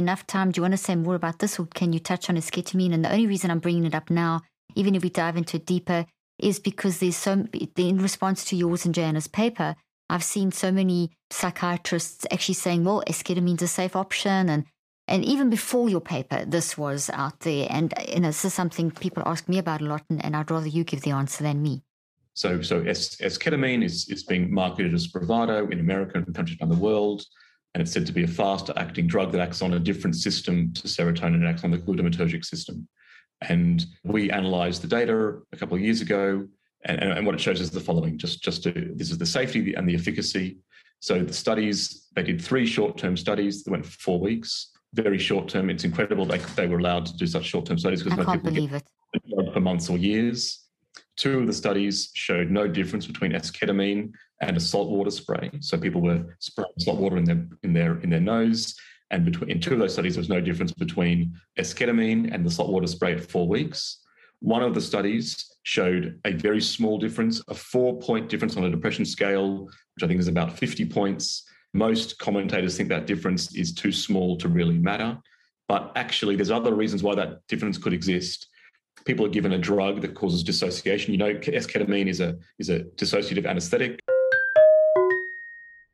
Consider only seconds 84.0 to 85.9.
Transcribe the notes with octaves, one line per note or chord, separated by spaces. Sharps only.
C5
G6
D#5
F#4
A#6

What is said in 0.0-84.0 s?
enough time do you want to say more about this or can you touch on esketamine and the only reason i'm bringing it up now even if we dive into it deeper is because there's so in response to yours and Joanna's paper, I've seen so many psychiatrists actually saying, well, esketamine's a safe option. And, and even before your paper, this was out there. And you know, this is something people ask me about a lot, and, and I'd rather you give the answer than me. So, so esketamine is, is being marketed as Spravato in America and countries around the world. and it's said to be a fast acting drug that acts on a different system to serotonin, it acts on the glutamatergic system. And we analyzed the data a couple of years ago, and, and what it shows is the following just, just to, this is the safety and the efficacy. So the studies, they did three short term studies that went for four weeks. Very short term. It's incredible they, they were allowed to do such short term studies because most people believe it. for months or years. Two of the studies showed no difference between esketamine and a saltwater spray. So people were spraying salt water in their in their in their nose. And between in two of those studies, there was no difference between esketamine and the saltwater spray at four weeks. One of the studies showed a very small difference, a four point difference on a depression scale, which I think is about 50 points. Most commentators think that difference is too small to really matter. But actually, there's other reasons why that difference could exist people are given a drug that causes dissociation. You know, esketamine is a is a dissociative anesthetic.